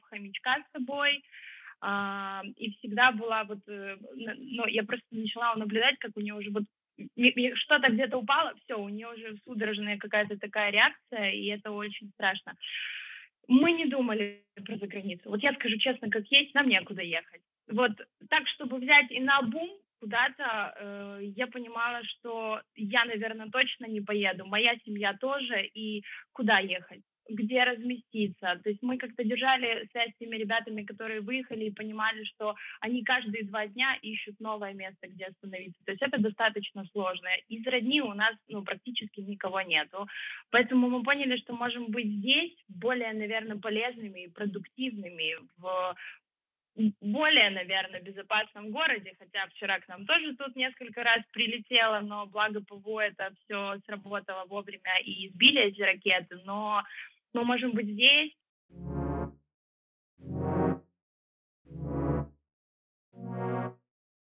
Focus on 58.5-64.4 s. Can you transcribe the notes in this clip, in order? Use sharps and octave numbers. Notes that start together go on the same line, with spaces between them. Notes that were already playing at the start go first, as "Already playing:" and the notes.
D2 C#3 F3
F2 C3 D#3 F#3
D2 C#3 E3
B2 F#3 A#3